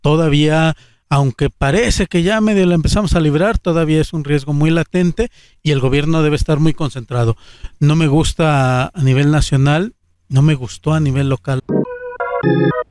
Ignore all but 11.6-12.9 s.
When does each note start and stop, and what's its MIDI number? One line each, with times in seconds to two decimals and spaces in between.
11.69 11.83 50
11.69 11.83 54
11.69 11.83 55
11.69 11.83 57
11.69 11.83 59
11.69 11.83 63
11.85 12.16 71
12.20 12.41 71
12.20 12.41 73
12.20 12.41 77
12.43 12.71 49
12.43 12.71 52
12.43 12.71 53
12.43 12.71 68
12.43 12.71 80
12.43 12.71 93
12.71 12.82 71
12.71 12.82 75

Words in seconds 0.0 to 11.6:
todavía, aunque parece que ya medio lo empezamos a librar, todavía es un riesgo muy latente y el gobierno debe estar muy concentrado. No me gusta a nivel nacional, no me gustó a nivel local